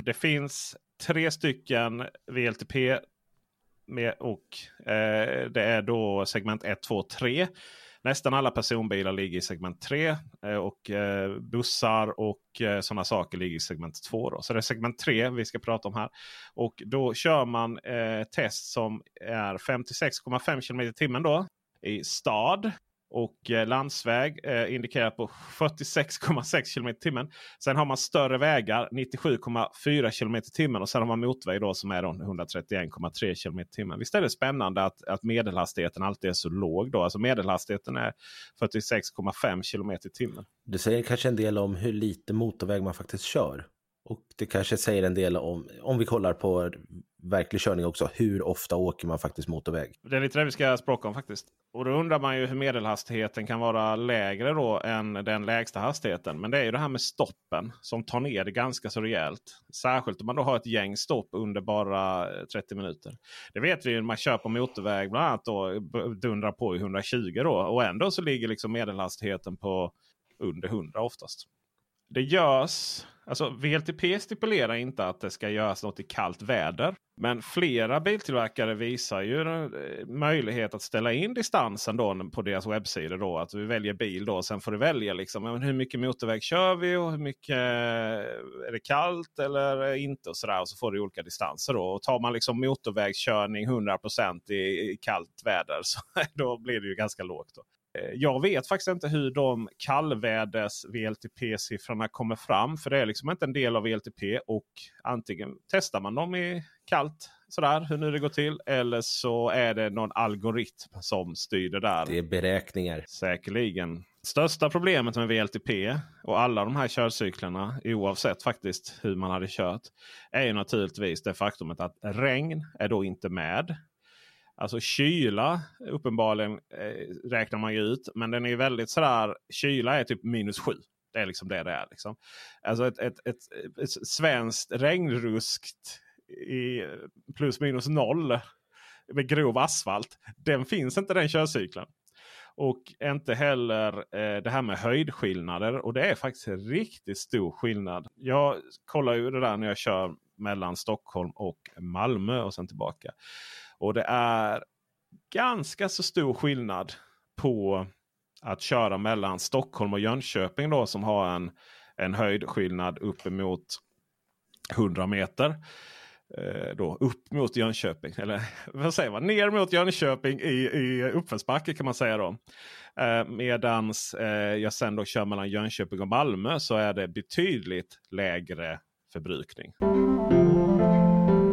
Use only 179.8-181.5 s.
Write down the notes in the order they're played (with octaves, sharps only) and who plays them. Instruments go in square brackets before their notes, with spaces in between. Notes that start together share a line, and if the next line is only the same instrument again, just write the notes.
[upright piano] G3 [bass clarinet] A3
[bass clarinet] C4
C4
A3
[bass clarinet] C3 [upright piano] F3
[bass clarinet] D3
F3
G3
[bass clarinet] F3 [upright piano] A3
[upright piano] G3